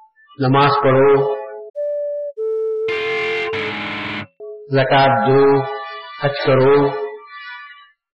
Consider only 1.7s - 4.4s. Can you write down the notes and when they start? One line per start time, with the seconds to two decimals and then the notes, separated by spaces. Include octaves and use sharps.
1.76 D5
2.37 A4
2.89 F4 G4
3.54 G#2 D3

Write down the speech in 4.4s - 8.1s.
زکات دو، حج کرو۔